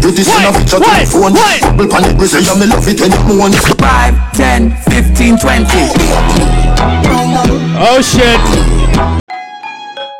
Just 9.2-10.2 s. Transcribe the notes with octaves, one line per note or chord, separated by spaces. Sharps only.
F#5 G#5
G#5 A5
C#5